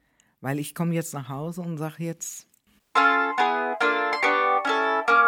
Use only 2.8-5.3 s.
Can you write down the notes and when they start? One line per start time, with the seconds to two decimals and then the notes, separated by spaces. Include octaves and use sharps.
2.95 C#4 F4 A4 C6
3.38 B3 E4 G#4
3.80 A#3 D4 F4 A4
4.13 C6
4.23 B3 D4 G4 C#6
4.65 C#4 E4 A4
5.08 A#3 C#4 D6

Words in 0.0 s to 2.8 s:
Weil ich komme jetzt nach Hause und sage jetzt,